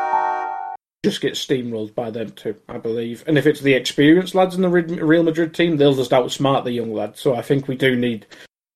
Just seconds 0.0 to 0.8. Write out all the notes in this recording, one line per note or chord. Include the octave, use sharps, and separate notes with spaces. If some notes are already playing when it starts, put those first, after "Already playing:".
Already playing: D#4 F#4 A#4 F#5 G5
A5